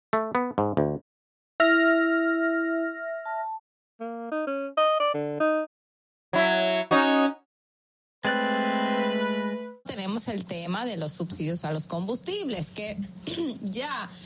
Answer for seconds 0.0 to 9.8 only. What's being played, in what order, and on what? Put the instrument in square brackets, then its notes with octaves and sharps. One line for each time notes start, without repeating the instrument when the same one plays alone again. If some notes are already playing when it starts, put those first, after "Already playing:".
[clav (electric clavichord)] A3
B3
G#2
D2
[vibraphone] E4 [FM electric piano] E5 F6 A#6
[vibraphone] A5
[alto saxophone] A#3
D#4
C#4
D#5
D5
D3
D#4
[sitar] F#3 E4
C#4 D#4 F#4
[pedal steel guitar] G#3 D5 F#6 [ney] A3 [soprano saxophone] C4 [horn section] B4